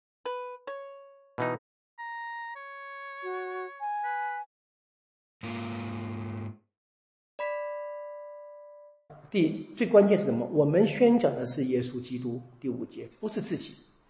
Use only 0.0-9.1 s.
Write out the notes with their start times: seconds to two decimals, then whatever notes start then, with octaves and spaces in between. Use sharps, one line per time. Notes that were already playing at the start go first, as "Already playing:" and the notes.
0.25 B4
0.67 C#5
1.38 B2 E3 D#4
1.98 A#5
2.55 C#5
3.23 F#4
3.81 G#5
4.04 B4
5.43 G#2 A#3 F4
7.39 D5 B5 B6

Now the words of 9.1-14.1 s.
第最关键是什么？我们宣讲的是耶稣基督。第五节不是自己，